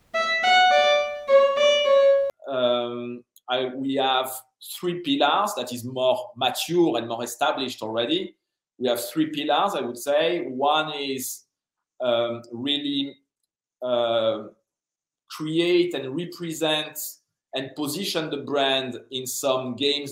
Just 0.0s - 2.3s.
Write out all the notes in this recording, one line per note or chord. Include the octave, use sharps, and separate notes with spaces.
E5
F#5
D5
C#5
D5
C#5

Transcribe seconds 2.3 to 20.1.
um, I, we have three pillars that is more mature and more established already. We have three pillars, I would say. One is um, really uh, create and represent and position the brand in some games